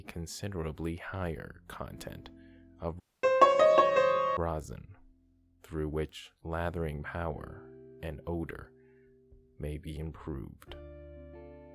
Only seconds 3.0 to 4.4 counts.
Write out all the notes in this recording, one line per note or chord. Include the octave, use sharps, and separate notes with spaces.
C5
C#5
D#5
C#5
C5